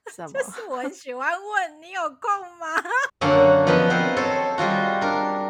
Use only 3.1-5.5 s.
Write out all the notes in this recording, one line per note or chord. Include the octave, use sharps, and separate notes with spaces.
F#2 D3 A#3 C#4 A4 F#5
F3 B3 F4 B4 D#5
B3 C4 A#4 C5
A4 C5 C#5 A5
G3 G#3 F4 F#4
D4 A#4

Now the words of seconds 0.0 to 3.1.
什么？就是我很喜欢问你有空吗？